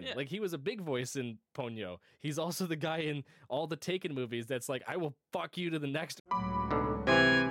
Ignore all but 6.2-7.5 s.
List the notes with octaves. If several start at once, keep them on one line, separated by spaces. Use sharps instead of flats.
C#2 A2 F#3 B5 D6
B1 D3
C3 E3 C4 E4 G#5 C6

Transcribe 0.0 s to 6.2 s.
Yeah. Like he was a big voice in Ponyo. He's also the guy in all the Taken movies that's like, I will fuck you to the next